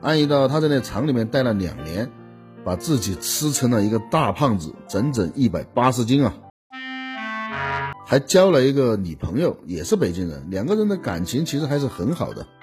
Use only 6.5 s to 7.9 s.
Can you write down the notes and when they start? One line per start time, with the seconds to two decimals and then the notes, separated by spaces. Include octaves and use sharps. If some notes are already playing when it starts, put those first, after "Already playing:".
6.72 C4
7.15 A3
7.50 F2 C#3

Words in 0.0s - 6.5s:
安逸到他在那厂里面待了两年，把自己吃成了一个大胖子，整整一百八十斤啊！